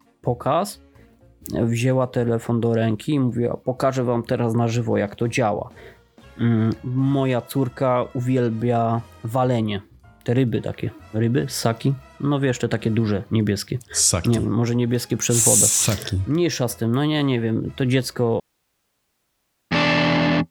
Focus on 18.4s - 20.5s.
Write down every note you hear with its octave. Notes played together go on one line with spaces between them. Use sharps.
E2 D4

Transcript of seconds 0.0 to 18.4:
pokaz wzięła telefon do ręki i mówiła: Pokażę wam teraz na żywo, jak to działa. Mm, moja córka uwielbia walenie. Te ryby takie. Ryby, saki. No wiesz, te takie duże, niebieskie. Saki. Nie, może niebieskie przez wodę. Saki. Mniejsza z tym, no nie, nie wiem. To dziecko